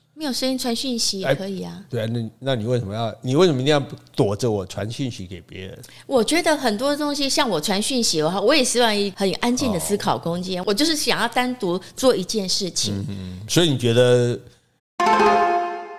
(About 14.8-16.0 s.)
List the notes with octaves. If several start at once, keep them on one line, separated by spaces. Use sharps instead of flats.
F4
A4
C5
G#4
F4